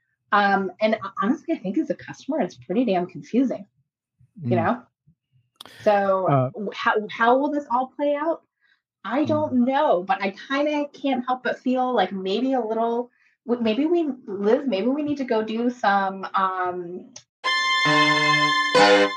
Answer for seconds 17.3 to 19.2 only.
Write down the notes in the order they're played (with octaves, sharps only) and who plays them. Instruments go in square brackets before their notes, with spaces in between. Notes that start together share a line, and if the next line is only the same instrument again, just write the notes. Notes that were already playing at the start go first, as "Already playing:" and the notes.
[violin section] C6 A6
[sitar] D3
G2 B2 B4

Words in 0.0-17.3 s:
Um, and honestly, I think as a customer, it's pretty damn confusing you Mm. know so Uh, how, how will this all play out i don't know but i kind of can't help but feel like maybe a little maybe we liz maybe we need to go do some um